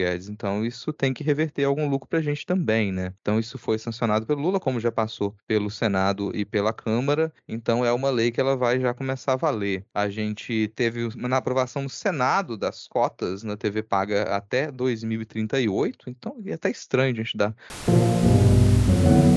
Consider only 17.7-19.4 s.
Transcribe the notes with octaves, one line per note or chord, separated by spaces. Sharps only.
A#2 F3
A#1 G2 B2
F2 F#3
D3 E3 F#3 B3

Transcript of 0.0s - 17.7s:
Guedes? Então isso tem que reverter algum lucro para a gente também, né? Então isso foi sancionado pelo Lula, como já passou pelo Senado e pela Câmara. Então é uma lei que ela vai já começar a valer. A gente teve houve uma aprovação no Senado das cotas na TV paga até 2038, então é até estranho a gente dar